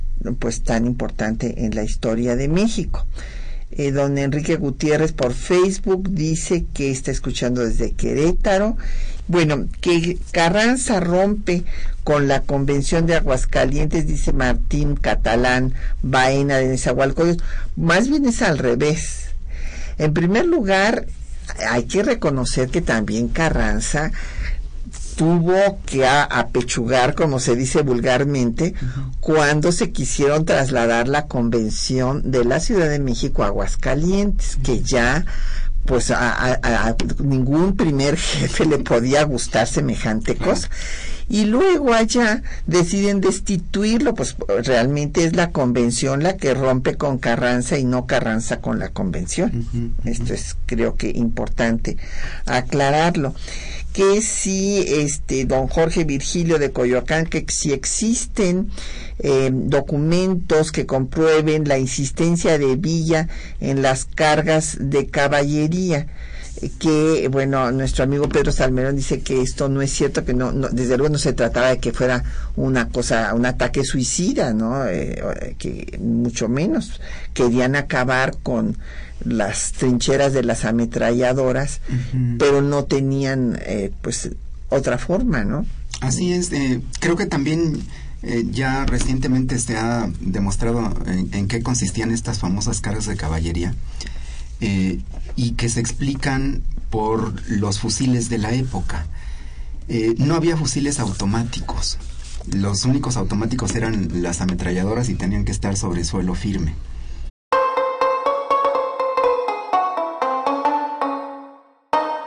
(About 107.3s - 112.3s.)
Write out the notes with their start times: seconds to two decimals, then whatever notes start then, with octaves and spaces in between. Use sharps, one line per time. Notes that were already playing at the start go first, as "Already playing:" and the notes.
107.52 C5
107.77 C5
108.01 C5
108.26 C#5
108.50 C#5
108.65 C#5
108.75 C5
109.00 C5
109.17 C5
109.24 B4
109.48 G#4
109.73 F#4
109.97 E4
110.22 C4
110.46 C#4
110.65 D4
111.01 C#4
111.93 D#4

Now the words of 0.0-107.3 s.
pues tan importante en la historia de México. Eh, don Enrique Gutiérrez por Facebook dice que está escuchando desde Querétaro. Bueno, que Carranza rompe con la convención de Aguascalientes, dice Martín Catalán Baena de Nezahualcóyotl. Más bien es al revés. En primer lugar, hay que reconocer que también Carranza tuvo que apechugar, como se dice vulgarmente, cuando se quisieron trasladar la convención de la Ciudad de México a Aguascalientes, que ya pues a, ningún primer jefe le podía gustar semejante cosa. Y luego allá deciden destituirlo, pues realmente es la convención la que rompe con Carranza y no Carranza con la convención. Esto es creo que importante aclararlo. Que si este don Jorge Virgilio de Coyoacán, que si existen eh, documentos que comprueben la insistencia de Villa en las cargas de caballería que, bueno, nuestro amigo Pedro Salmerón dice que esto no es cierto, que no, desde luego no se trataba de que fuera una cosa, un ataque suicida, ¿no? Eh, que mucho menos. Querían acabar con las trincheras de las ametralladoras, pero no tenían, eh, pues, otra forma, ¿no? Así es, eh, creo que también eh, ya recientemente se ha demostrado en, qué consistían estas famosas cargas de caballería eh, y que se explican por los fusiles de la época. no había fusiles automáticos, los únicos automáticos eran las ametralladoras y tenían que estar sobre suelo firme.